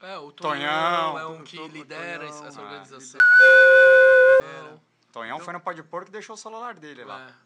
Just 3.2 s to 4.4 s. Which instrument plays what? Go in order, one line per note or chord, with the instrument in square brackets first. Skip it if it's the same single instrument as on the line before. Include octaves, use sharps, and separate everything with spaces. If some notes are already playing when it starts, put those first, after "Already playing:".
Already playing: [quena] F#6
[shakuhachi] C5